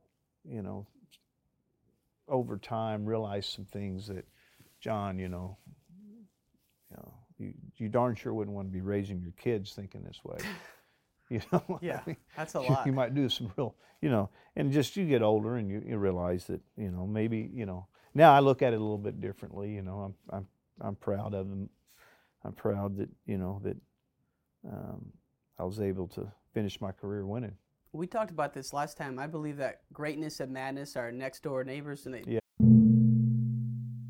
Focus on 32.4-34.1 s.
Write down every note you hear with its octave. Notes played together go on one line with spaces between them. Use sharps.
B2 A3